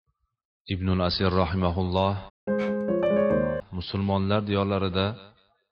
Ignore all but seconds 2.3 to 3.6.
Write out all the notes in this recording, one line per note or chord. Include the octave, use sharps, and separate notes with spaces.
G#3 C5
G#3
F3 C#5
D5
G#3
C#5
D#2 C5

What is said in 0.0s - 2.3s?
Ibnul asir rahimaulloh